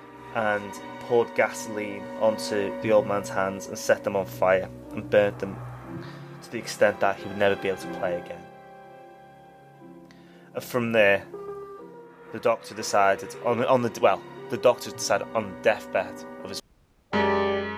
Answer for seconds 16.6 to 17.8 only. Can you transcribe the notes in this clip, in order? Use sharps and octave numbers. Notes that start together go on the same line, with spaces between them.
F#2 G#3 G4 D5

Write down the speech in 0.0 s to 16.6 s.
and poured gasoline onto the old man's hands and set them on fire. and burnt them to the extent that he would never be able to play again. And from there, the doctor decided on on the well, the doctor decided on the deathbed of his